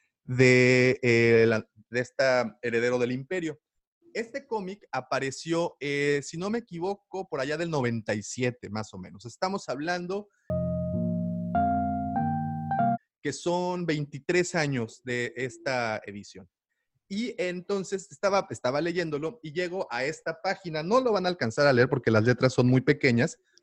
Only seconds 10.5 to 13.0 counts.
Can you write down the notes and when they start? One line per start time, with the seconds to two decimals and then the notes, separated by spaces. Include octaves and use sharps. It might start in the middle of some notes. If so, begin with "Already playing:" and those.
Already playing: F2 C3 F3 D#5
10.93 G#2 F3 A#3
11.54 F2 D3 G#3 C4 F5
12.16 G2 D#3 A#3 G5
12.71 G5
12.79 C3 G3 A#3 F5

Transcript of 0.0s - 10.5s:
de, eh, la- de esta Heredero del Imperio. Este cómic apareció, eh, si no me equivoco, por allá del 97, más o menos. Estamos hablando